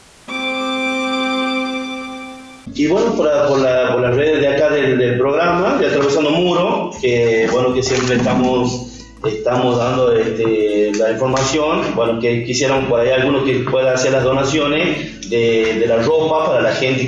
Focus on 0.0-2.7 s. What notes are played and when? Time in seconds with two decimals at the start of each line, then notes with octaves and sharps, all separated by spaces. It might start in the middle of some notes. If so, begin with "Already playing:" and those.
0.29 C4 D6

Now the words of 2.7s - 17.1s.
Y bueno, por, la- por, la- por las redes de acá del, del programa, de Atravesando Muro, que bueno, que siempre estamos, estamos dando este, la información, bueno, que quisiéramos por ahí algunos que puedan hacer las donaciones de, de la ropa para la gente